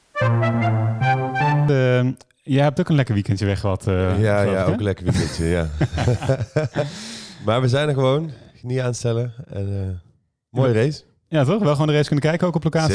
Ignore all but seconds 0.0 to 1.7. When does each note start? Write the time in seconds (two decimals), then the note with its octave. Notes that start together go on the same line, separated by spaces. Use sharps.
0.16 D5
0.21 A#2 C5
0.42 E5
0.54 A#2
0.61 A2 F5
1.01 C3 G5
1.35 G5
1.40 D3 A5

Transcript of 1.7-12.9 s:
Eh, jij hebt ook een lekker weekendje weg gehad. eh, ja, ja, ik, ook een lekker weekendje, ja. maar we zijn er gewoon, niet aanstellen. En, eh, mooie race. Ja, toch? Wel gewoon de race kunnen kijken, ook op locatie?